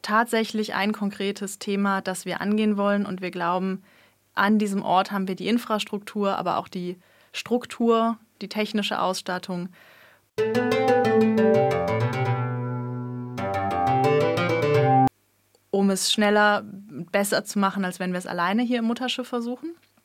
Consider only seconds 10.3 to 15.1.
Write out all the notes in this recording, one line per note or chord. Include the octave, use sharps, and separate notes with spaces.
A3
B3
C4
B3
A3
A3
G3
C3
F2
A2
B2
C3
B2
G2
G2
F2
C3
D3
E3
F3
E3
D3
C3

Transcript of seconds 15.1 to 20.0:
um es schneller, besser zu machen, als wenn wir es alleine hier im Mutterschiff versuchen.